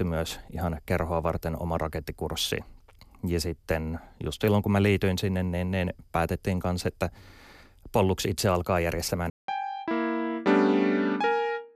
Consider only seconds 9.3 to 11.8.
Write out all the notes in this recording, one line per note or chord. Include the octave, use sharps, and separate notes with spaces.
G5 G#5
A#3 E4
G3 A3 B3 C#4 D4 G4
A#4 G#5